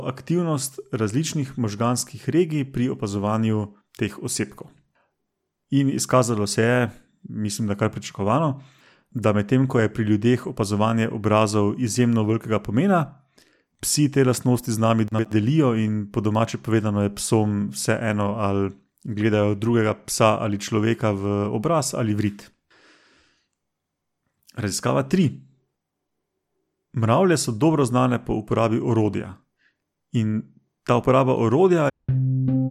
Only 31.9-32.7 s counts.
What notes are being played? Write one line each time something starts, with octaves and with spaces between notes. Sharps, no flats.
C3
C4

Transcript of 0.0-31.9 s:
aktivnost različnih možganskih regij pri opazovanju teh osebkov. In izkazalo se je, mislim, da kar pričakovano, da medtem ko je pri ljudeh opazovanje obrazov izjemno velikega pomena, psi te lastnosti z nami delijo in po domače povedano je psom vseeno, ali gledajo drugega psa ali človeka v obraz ali v rit. Raziskava 3. Mravlje so dobro znane po uporabi orodja. In ta uporaba orodja